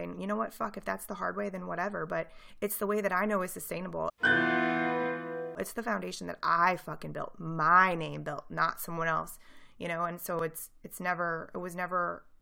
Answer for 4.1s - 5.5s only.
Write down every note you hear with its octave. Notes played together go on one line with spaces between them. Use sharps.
E3 B3 F4 F#6 G6 A6